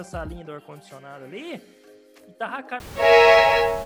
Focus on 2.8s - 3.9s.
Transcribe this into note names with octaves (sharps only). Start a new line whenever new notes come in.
A#4 C#5 E5 G#5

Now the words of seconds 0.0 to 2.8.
salinha do ar-condicionado ali e tarracar